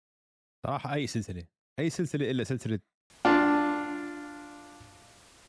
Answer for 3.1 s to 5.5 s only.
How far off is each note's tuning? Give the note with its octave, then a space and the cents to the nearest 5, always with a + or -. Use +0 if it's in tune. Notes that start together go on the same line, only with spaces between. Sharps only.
D4 +0 F4 +0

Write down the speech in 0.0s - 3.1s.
صراحة أي سلسلة. أي سلسلة إلا سلسلة